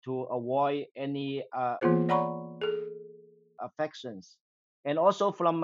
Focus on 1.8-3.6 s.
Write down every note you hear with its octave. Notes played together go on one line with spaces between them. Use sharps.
E3 A#3 B3 F4 G#4 C5
C#5 D5 F#5 A#5 B5 C#6
G#4 A4